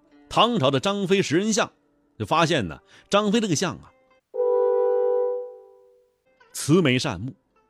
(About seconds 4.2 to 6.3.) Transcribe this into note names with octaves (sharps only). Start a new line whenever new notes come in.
G4 A4 B4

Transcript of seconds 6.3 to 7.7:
慈眉善目，